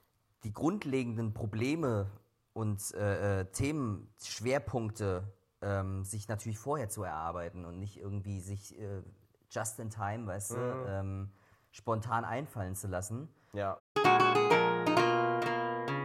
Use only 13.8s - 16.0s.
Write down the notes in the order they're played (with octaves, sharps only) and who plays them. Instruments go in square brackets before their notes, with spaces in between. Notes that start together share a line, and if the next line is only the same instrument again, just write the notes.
[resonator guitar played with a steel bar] G#4
A#2 G#3 F#4
F#4
G#4
A#2 F3 G#3 A#4
D#4
B2 A#3 F4
B2 A#3
C#3